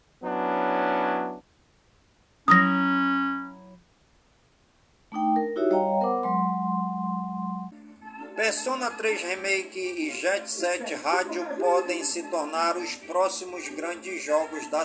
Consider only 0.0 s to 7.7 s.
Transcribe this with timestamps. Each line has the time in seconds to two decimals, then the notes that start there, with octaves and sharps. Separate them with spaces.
0.24 F#3 B3 C#4 D4 E4
2.48 F#3 C#4 E4 A#5 D#6 A#6
5.12 A3 D4 D#4 G5
5.36 A#4
5.56 D#4 E4 F#4 G4 C#5 E5
5.70 G3 C#5 D#5 F5 G5 A#5
6.00 B3 A#4 C5 F#5 D6
6.23 F#3 G#3 C6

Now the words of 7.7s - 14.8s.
Persona 3 Remake e Jet Set Radio podem se tornar os próximos grandes jogos da